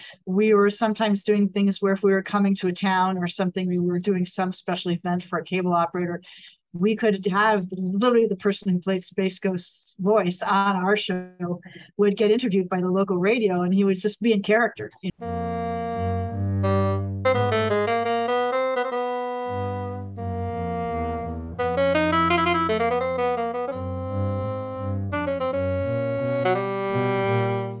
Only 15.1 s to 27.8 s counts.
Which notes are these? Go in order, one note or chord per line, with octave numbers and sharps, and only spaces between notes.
F2 A#3
F#2
G2
G3
C4
G#2 B3
A3
G#3
A#3
A#3
B3
C4
B3
C4
B3
G2
F#2 A#3
F2
E2
E2
F2 B3
C#4
D#4
E4
F4
E4
F4
E4
A3
A#3
B3
C4
B3
A#3
B3
C#4
F#2 C4
G2
G#2
G2
F2 D4
C#4
C4
F#2 C#4
A#2
B2
F#3
G3
B2
A#2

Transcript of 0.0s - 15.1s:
we were sometimes doing things where if we were coming to a town or something we were doing some special event for a cable operator we could have literally the person who played Space Ghost's voice on our show would get interviewed by the local radio and he would just be in character, you